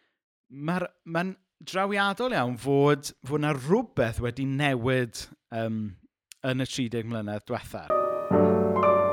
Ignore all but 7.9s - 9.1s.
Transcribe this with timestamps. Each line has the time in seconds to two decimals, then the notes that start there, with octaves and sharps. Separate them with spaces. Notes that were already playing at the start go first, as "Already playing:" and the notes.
Already playing: D5 D#5 D6 D#6
8.31 G2 F#3 A3 D4
8.76 C6
8.83 D5 D6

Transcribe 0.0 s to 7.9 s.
mae'n ma, drawiadol iawn fod, fod yna rhywbeth wedi newid um, yn y 30 mlynedd diwetha.